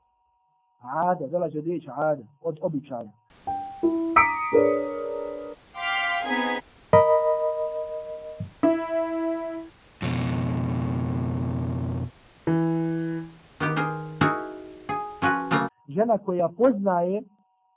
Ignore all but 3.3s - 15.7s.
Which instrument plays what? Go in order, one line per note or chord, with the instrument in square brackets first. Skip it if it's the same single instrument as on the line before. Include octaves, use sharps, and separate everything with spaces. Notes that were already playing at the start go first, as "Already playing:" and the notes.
[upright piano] G5
E4
A#5 D6 D#6 B6 C#7 D7
D4 G#4 A#4 B4 C#5 D5
[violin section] F5 G5 C6 D6 F6 B6
B3 C4 D#4 G#4 G#6 B6
[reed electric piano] A#4 D#5 B5
[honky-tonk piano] E4
[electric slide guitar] F2 B2
[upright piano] E3
[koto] D#3 B3 G4
G#4 A#4 C5
D#4 E4 F#4 G#4 A#4
G#4
F3 C#4 F#4 B4
C#3 F#3 A3 A#3 A#5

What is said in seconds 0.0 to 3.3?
Ada, dolaže od riječi ada, od običaja.